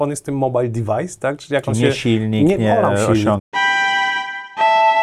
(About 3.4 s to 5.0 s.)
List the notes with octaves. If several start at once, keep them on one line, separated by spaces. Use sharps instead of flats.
G5 B5
E5 A5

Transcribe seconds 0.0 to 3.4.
on jest tym mobile device, tak? Czyli jak on Nie się... silnik, nie kocham silnik, osiągi.